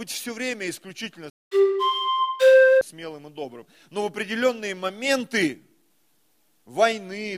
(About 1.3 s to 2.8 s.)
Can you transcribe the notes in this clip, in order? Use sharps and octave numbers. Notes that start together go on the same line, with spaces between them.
G4
C6
C5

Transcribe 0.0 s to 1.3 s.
быть все время исключительно